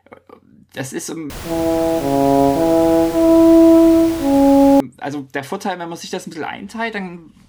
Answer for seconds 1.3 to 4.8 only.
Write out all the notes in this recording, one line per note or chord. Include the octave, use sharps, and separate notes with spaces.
E3
C#3
E3
E4
C#4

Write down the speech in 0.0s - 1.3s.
das ist,